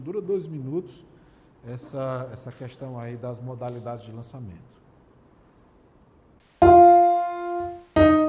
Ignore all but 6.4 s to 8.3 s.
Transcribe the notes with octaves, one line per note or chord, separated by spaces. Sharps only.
F4
D#4